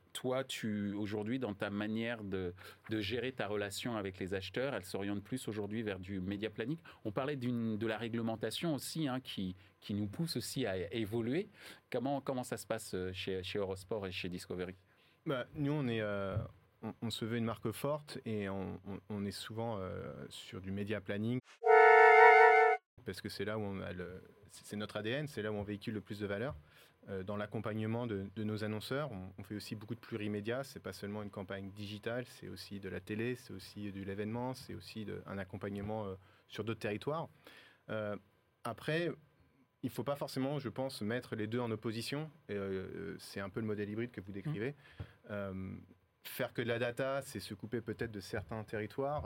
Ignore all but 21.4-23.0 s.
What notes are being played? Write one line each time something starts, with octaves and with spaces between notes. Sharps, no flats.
A4 A#4 F5 F#5